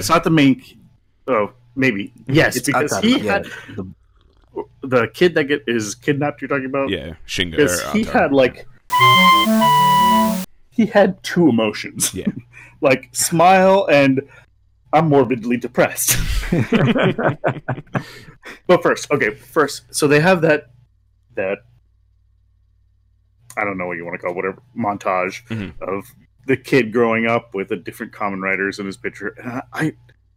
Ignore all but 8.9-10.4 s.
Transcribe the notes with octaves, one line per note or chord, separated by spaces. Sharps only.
B5
B2 C6
F#3
C2
A3
D3 B5
F#3
D2
A3
F#3